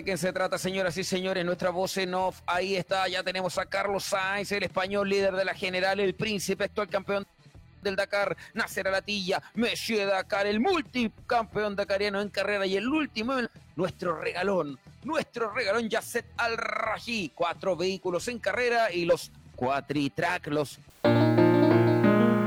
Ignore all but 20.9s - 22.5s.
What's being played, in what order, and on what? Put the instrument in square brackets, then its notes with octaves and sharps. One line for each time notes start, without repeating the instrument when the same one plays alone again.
[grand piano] A#2 [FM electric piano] D4
[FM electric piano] D4
D#4
[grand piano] F3 [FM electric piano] D#4
[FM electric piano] D4
D#4
[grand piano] A#2 [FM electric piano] E4
[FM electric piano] D#4
[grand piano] G#3 [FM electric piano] D4
[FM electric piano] A#3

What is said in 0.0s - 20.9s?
qué se trata, señoras y señores, nuestra voz en off, ahí está, ya tenemos a Carlos Sainz, el español líder de la general, el príncipe, actual campeón del Dakar, Nasser Alatilla, Monsieur Dakar, el multicampeón dakariano en carrera y el último, nuestro regalón, nuestro regalón Yasset Al-Raji, cuatro vehículos en carrera y los cuatritrack, los